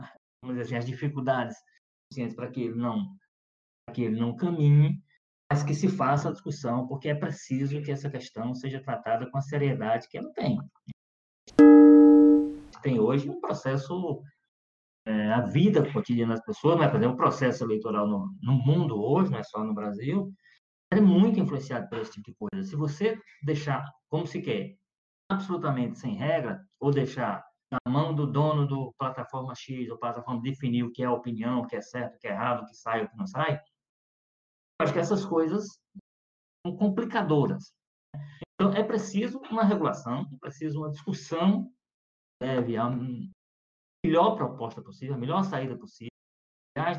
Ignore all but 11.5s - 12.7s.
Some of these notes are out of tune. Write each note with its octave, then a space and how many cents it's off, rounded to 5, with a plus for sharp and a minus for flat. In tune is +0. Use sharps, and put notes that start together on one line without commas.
D4 +10 A#4 -10